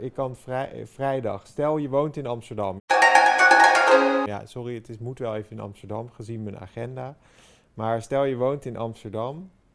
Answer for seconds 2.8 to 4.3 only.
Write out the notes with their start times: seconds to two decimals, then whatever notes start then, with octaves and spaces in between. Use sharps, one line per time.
2.90 C4 G#5
2.94 F#4
3.02 A#5
3.15 G#5
3.26 G#5
3.38 C4 F#4 F#5
3.51 G#5
3.60 A#5
3.64 G#5
3.75 F5
3.87 G#4 C5
3.91 C#4